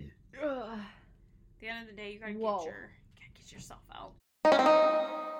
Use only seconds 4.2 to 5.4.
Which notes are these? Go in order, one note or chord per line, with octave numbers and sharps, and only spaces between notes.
D#4
C#4
C4
D#4